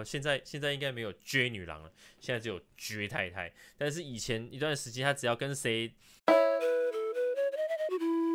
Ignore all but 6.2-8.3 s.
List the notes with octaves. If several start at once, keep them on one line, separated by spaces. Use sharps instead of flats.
E4 C#5
B4
A4
B4
C#5
C#5
D#5
E5
D#5
F#4
E4